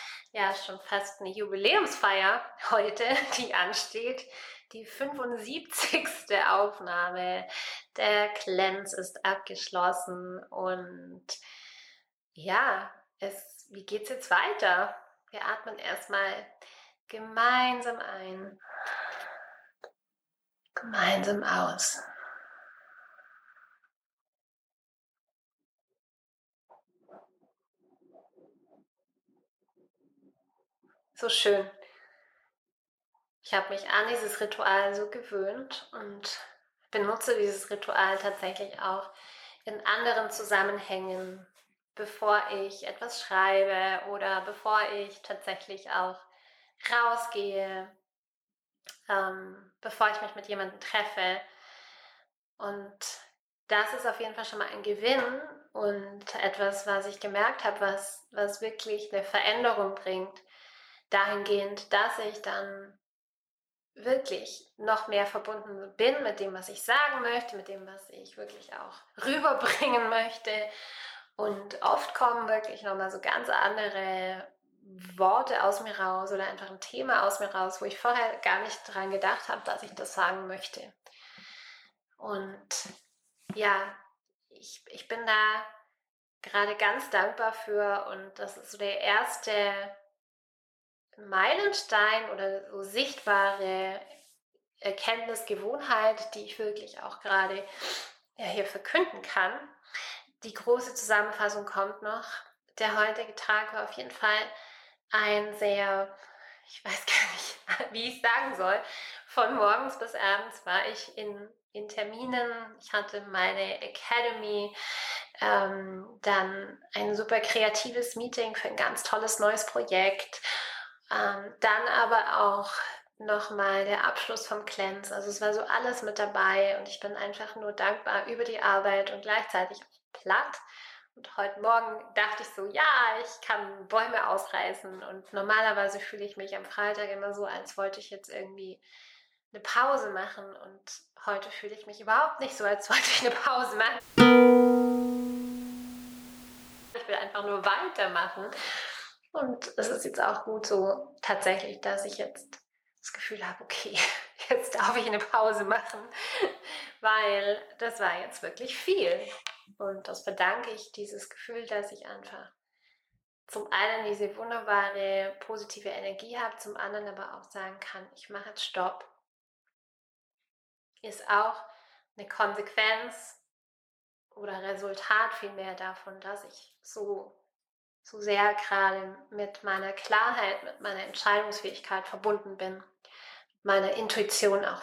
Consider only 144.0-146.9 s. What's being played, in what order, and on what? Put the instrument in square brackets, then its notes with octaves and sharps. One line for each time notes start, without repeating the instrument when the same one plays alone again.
[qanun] B3 A#4